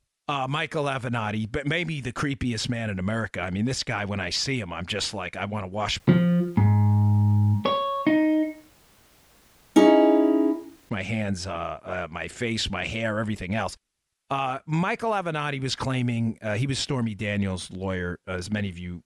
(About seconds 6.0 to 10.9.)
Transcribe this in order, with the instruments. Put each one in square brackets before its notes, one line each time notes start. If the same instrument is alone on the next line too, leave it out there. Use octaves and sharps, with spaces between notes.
[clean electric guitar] F3
G#2
C#5
D#4
[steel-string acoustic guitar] C#4 D#4 E4 G#4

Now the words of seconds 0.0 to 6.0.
Uh, Michael Avenatti, but maybe the creepiest man in America. I mean, this guy, when I see him, I'm just like, I want to wash